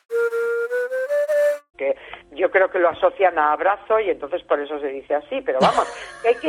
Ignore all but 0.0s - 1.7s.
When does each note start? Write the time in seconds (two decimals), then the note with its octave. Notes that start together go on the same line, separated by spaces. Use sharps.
0.11 A#4
0.31 A#4
0.69 B4
0.90 C5
1.08 D5
1.28 D#5
1.32 D5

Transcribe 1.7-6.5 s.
que yo creo que lo asocian a abrazo y entonces por eso se dice así, pero vamos, que hay que